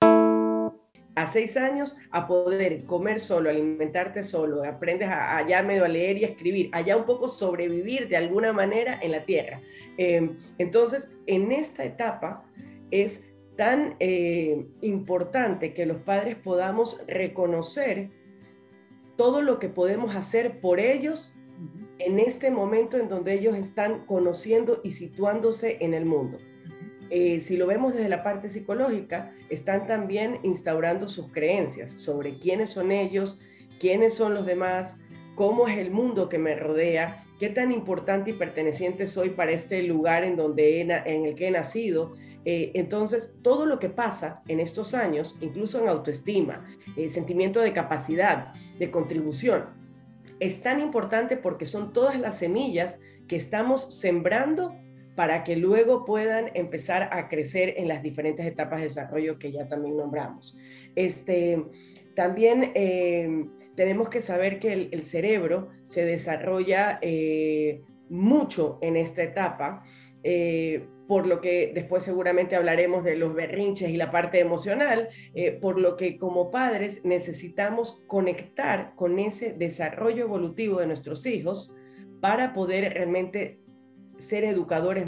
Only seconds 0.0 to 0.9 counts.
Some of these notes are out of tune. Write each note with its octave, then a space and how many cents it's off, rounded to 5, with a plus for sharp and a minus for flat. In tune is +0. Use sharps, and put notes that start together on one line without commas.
A3 +0 E4 +0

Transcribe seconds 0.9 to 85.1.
a seis años a poder comer solo, alimentarte solo, aprendes a, allá medio a leer y a escribir, allá un poco sobrevivir de alguna manera en la tierra. Em, entonces, en esta etapa es tan eh, importante que los padres podamos reconocer todo lo que podemos hacer por ellos en este momento en donde ellos están conociendo y situándose en el mundo. Eh, si lo vemos desde la parte psicológica, están también instaurando sus creencias sobre quiénes son ellos, quiénes son los demás, cómo es el mundo que me rodea, qué tan importante y perteneciente soy para este lugar en, donde en el que he nacido. Eh, entonces, todo lo que pasa en estos años, incluso en autoestima, eh, sentimiento de capacidad, de contribución, es tan importante porque son todas las semillas que estamos sembrando para que luego puedan empezar a crecer en las diferentes etapas de desarrollo que ya también nombramos. Este, también eh, tenemos que saber que el, cerebro se desarrolla eh, mucho en esta etapa, eh, por lo que después seguramente hablaremos de los berrinches y la parte emocional, por lo que como padres necesitamos conectar con ese desarrollo evolutivo de nuestros hijos para poder realmente ser educadores